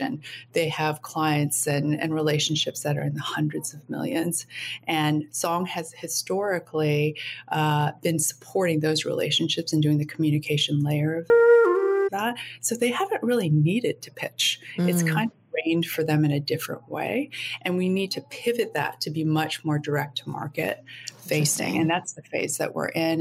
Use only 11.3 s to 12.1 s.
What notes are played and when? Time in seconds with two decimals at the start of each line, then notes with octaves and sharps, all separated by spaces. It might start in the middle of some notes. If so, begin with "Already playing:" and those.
Already playing: A#4
11.65 F4
11.76 G4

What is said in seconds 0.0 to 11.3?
And they have clients and, and relationships that are in the hundreds of millions. And Song has historically uh, been supporting those relationships and doing the communication layer of